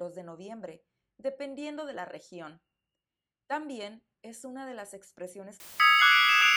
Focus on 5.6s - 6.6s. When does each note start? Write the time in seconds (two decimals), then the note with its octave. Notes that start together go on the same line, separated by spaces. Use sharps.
5.80 D#6 E6 G#6 B6 C#7
5.99 D6 F#6 G#6 C7 F#7
6.12 D7
6.29 E7
6.41 D#6 F#6 C7 D7 F7